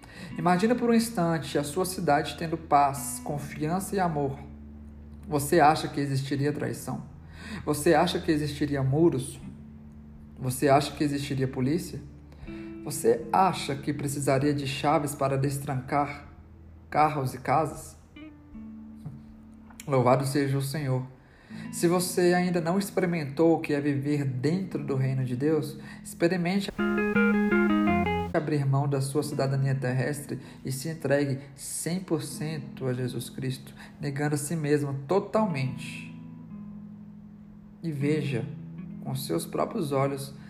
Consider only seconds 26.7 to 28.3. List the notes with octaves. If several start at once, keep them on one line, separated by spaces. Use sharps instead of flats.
G#3 F4
G#4
G#3 A#4
G#4
G#3 F4
D#4
F2 F4
G#4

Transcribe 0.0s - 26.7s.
Imagina por um instante a sua cidade tendo paz, confiança e amor. Você acha que existiria traição? Você acha que existiria muros? Você acha que existiria polícia? Você acha que precisaria de chaves para destrancar carros e casas? Louvado seja o Senhor. Se você ainda não experimentou o que é viver dentro do reino de Deus, experimente